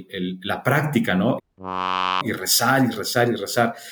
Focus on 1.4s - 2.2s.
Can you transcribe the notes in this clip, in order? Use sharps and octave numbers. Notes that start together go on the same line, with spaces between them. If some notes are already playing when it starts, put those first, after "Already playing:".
F#2